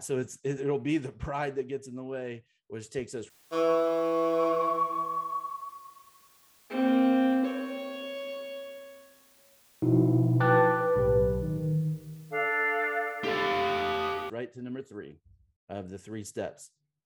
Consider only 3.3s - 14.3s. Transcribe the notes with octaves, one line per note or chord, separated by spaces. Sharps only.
E3 C#6
A#3 C4
C#5
B2 F3 D#4 E4 F#4
B4 G5 A5 D6 F#6 A6
B4
B1 A2 G4 B4
D#3
D4 A4 F5
F4 G4 A4 F5
D#6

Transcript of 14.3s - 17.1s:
right to number three of the three steps.